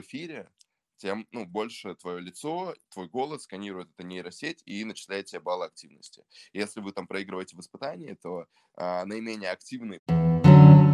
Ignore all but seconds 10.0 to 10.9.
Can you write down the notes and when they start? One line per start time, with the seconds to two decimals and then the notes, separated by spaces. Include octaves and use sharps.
10.09 E2
10.44 D3 F#3 C#4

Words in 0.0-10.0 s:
эфире, тем ну, больше твое лицо, твой голос сканирует эта нейросеть и начисляет тебе баллы активности. Если вы там проигрываете в испытании, то а, наименее активный